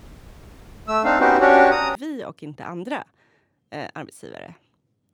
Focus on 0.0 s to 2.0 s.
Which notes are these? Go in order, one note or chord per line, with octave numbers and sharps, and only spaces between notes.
A3 E6
C4 D4 D#4 F5
B3 C#4 D#4 F#4 G4 C5
C#4 D4 F#4 G4 C#5
A#5 D#6